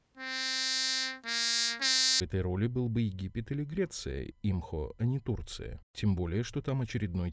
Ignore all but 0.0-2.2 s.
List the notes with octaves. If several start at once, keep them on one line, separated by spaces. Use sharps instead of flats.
C4
A#3
C4